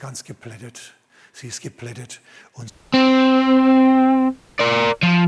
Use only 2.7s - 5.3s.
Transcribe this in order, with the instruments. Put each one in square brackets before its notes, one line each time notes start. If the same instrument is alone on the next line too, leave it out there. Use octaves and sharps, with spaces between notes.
[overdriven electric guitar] C4
A#4 D5
F3